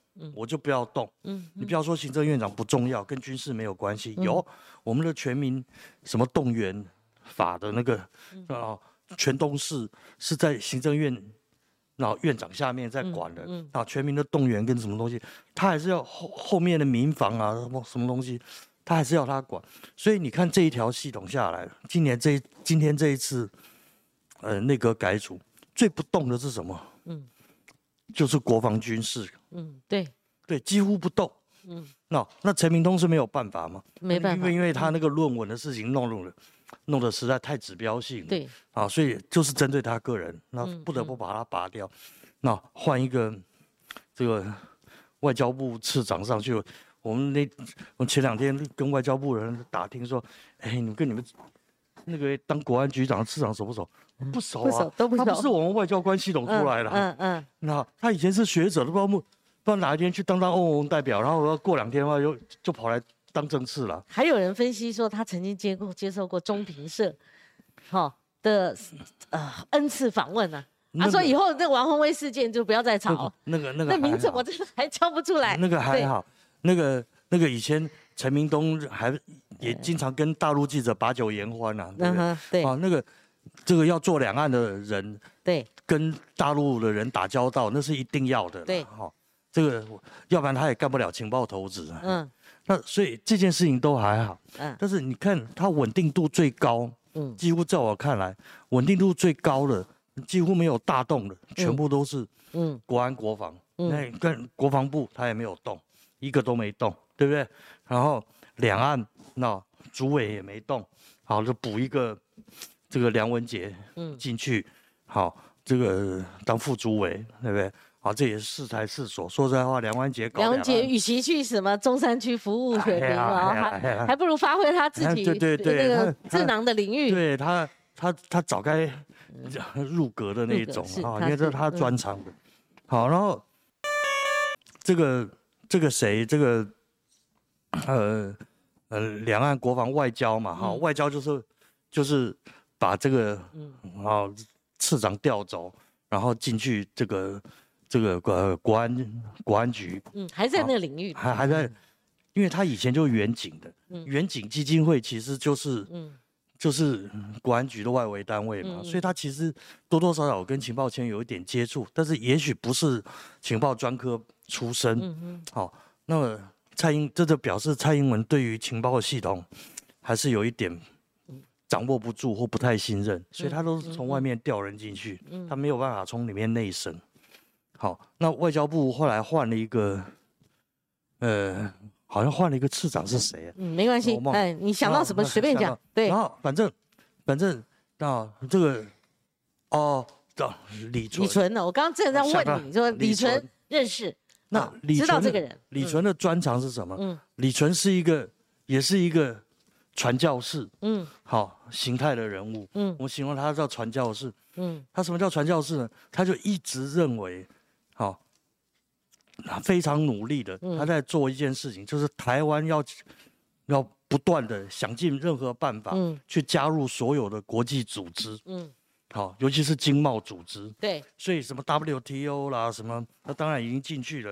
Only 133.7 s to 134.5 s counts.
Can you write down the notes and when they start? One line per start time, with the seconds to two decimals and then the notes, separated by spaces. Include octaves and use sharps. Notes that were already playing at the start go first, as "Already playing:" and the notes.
133.84 D5
134.04 C#5
134.25 D5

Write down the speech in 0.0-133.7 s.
我就不要动。嗯，你不要说行政院长不重要，跟军事没有关系。有我们的全民什么动员法的那个啊，全东市是在行政院然后院长下面在管的啊，全民的动员跟什么东西，他还是要后后面的民防啊什么什么东西，他还是要他管。所以你看这一条系统下来，今年这今天这一次，呃，内阁改组最不动的是什么？嗯。就是国防军事，嗯，对，对，几乎不动，嗯，那那陈明通是没有办法吗？没办法，因为因为他那个论文的事情弄弄了，弄得实在太指标性了，对，啊，所以就是针对他个人，那不得不把他拔掉，那换一个这个外交部次长上去。我们那我前两天跟外交部人打听说，哎，你们跟你们。那个当国安局长、市长熟不熟？不熟啊，都不熟。他不是我们外交官系统出来的。嗯嗯。那他以前是学者，都不知道不知道哪一天去当当欧盟代表，然后过两天的话又就跑来当政次了。还有人分析说，他曾经接过接受过中评社，哈的 呃 N 次访问呢。他说以后那王宏威事件就不要再吵。那个那个那名字我真的还叫不出来。那个还好，那个那个以前。陈明东还也经常跟大陆记者把酒言欢呐，对不对？对啊，那个这个要做两岸的人，对，跟大陆的人打交道，那是一定要的。对，哈，这个要不然他也干不了情报投资啊。嗯，那所以这件事情都还好。嗯，但是你看他稳定度最高，嗯，几乎在我看来，稳定度最高的几乎没有大动的，全部都是嗯国安国防。那跟国防部他也没有动，一个都没动。对不对？然后两岸那主委也没动，好就补一个这个梁文杰进去，好这个当副主委，对不对？好，这也是适才适所。说实在话，梁文杰搞梁文杰与其去什么中山区服务水平啊，还还不如发挥他自己对对对那个智囊的领域。对他，他他早该入阁的那种啊，因为这是他专长的。好，然后